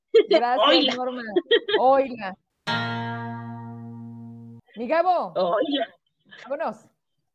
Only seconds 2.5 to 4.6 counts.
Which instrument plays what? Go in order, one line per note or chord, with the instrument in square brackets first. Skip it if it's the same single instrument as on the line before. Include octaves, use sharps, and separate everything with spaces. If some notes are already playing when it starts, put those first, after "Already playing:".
[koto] A#2 A#3